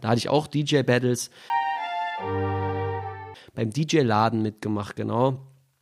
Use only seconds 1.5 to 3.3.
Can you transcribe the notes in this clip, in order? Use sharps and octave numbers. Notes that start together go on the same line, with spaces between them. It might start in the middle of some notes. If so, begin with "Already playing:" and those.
Already playing: G5 A#5
F5 A5
G2 D3 G3 G4 A#4
A4